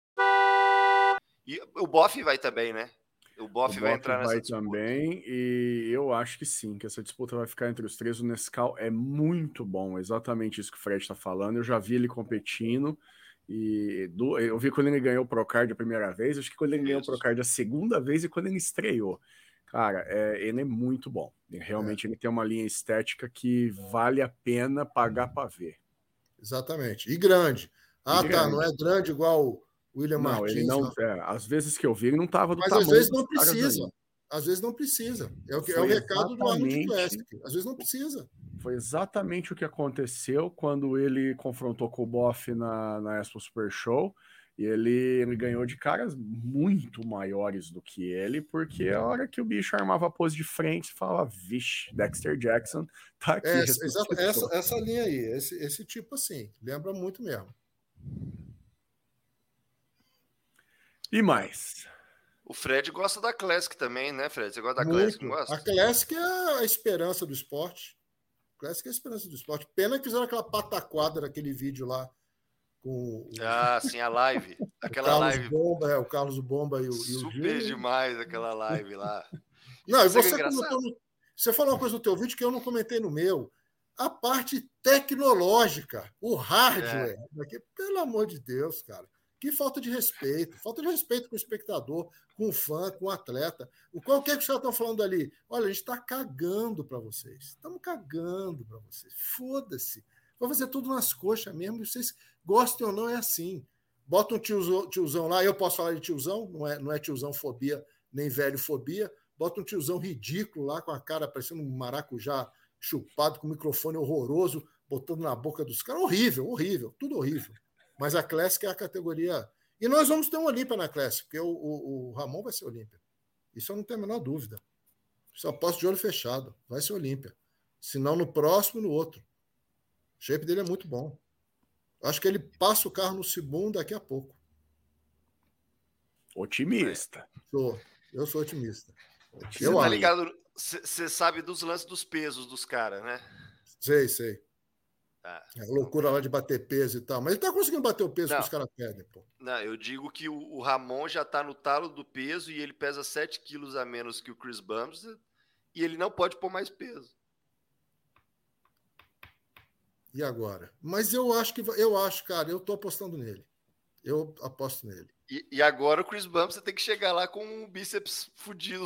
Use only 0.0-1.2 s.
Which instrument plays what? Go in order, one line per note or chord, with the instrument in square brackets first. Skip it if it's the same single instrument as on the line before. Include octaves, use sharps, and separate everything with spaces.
[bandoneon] G4 B4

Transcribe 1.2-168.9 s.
E o Boff vai também, né? O Boff vai entrar nessa vai disputa. também, e eu acho que sim, que essa disputa vai ficar entre os três. O Nescau é muito bom, exatamente isso que o Fred está falando. Eu já vi ele competindo, e do, eu vi quando ele ganhou o Procard a primeira vez, acho que quando ele ganhou o Procard a segunda vez e quando ele estreou. Cara, é, ele é muito bom. Realmente é. ele tem uma linha estética que vale a pena pagar para ver. Exatamente. E grande. Ah, e tá. Grande. Não é grande igual William não, Martins. Ele não, é, às vezes que eu vi, ele não estava do Mas tamanho. Mas às vezes não precisa. Às vezes não precisa. É o, que, é o recado do Arnold Classic. Às vezes não precisa. Foi exatamente o que aconteceu quando ele confrontou com o Boff na, na Expo Super Show. E ele, ele ganhou de caras muito maiores do que ele, porque a hora que o bicho armava a pose de frente, falava, vixe, Dexter Jackson tá aqui. É, essa, essa, linha aí, esse, esse tipo assim, lembra muito mesmo. E mais? O Fred gosta da Classic também, né, Fred? Você gosta da muito. Classic, gosta? A Classic é a esperança do esporte. Classic é a esperança do esporte. Pena que fizeram aquela pataquada naquele vídeo lá com Ah, sim, a live. Aquela Carlos live. Bomba, é, o Carlos Bomba e o, Super e o demais aquela live lá. não, e você, no, você falou uma coisa no teu vídeo que eu não comentei no meu. A parte tecnológica, o hardware. É. Pelo amor de Deus, cara. Que falta de respeito, falta de respeito com o espectador, com o fã, com o atleta. O qual que é que os caras estão falando ali? Olha, a gente está cagando para vocês. Estamos cagando para vocês. Foda-se. Vai fazer tudo nas coxas mesmo. Vocês gostem ou não, é assim. Bota um tiozão, tiozão lá. Eu posso falar de tiozão, não é, não é tiozão fobia, nem velho fobia. Bota um tiozão ridículo lá, com a cara parecendo um maracujá chupado, com um microfone horroroso, botando na boca dos caras. Horrível, horrível, tudo horrível. Mas a Classic é a categoria. E nós vamos ter um Olímpia na Classic, porque o, o, o Ramon vai ser Olímpia. Isso eu não tenho a menor dúvida. Só posso de olho fechado. Vai ser Olímpia. Se não no próximo, no outro. O shape dele é muito bom. Acho que ele passa o carro no segundo daqui a pouco. Otimista. Sou. Eu sou otimista. Você tá ligado? Você sabe dos lances dos pesos dos caras, né? Sei, sei. Ah, é loucura lá de bater peso e tal. Mas ele tá conseguindo bater o peso não, que os caras pedem, pô. Não, eu digo que o, o, Ramon já tá no talo do peso e ele pesa 7 quilos a menos que o Chris Bumstead e ele não pode pôr mais peso. E agora? Mas eu acho que eu acho, cara, eu tô apostando nele. Eu aposto nele. E, e, agora o Chris Bump você tem que chegar lá com um bíceps fudido,